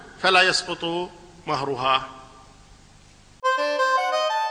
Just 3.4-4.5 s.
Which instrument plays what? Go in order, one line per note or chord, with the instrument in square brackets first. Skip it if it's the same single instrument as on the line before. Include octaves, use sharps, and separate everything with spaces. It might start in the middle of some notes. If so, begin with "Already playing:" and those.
[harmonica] C5
D4
C5
F#5
D#5
A5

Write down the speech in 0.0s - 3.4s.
فلا يسقط مهرها.